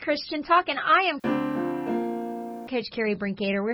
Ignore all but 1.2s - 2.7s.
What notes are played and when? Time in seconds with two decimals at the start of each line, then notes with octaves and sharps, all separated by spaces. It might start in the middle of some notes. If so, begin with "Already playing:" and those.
1.24 D2 C4 D4
1.55 F3
1.86 F3 A#3